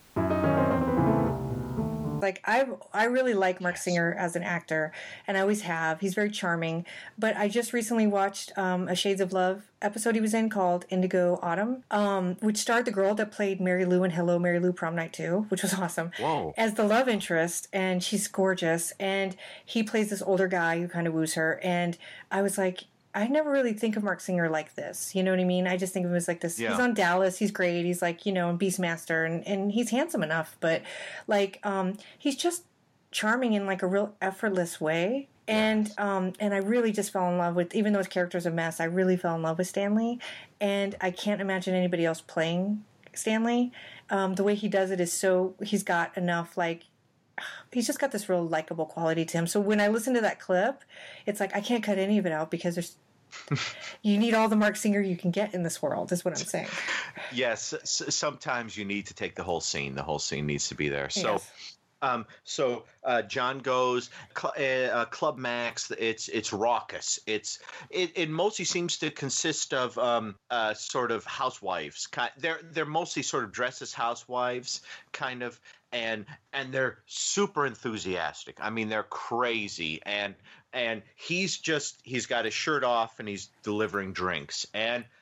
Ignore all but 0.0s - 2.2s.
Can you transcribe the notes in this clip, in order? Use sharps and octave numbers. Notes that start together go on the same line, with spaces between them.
F#2 E4
D#4
D#3 C#4
C4
E2 C4
C4
B3
C#3 E3
A3
C2
B2
D#2 A3
D3